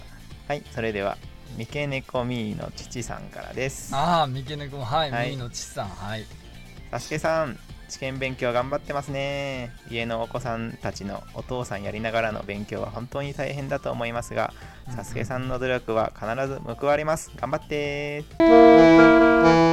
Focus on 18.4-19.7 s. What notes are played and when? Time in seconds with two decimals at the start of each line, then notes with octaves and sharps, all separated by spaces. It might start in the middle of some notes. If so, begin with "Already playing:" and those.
Already playing: E4
18.49 A#3
18.72 E3
18.96 A#3
19.18 A#3
19.42 E3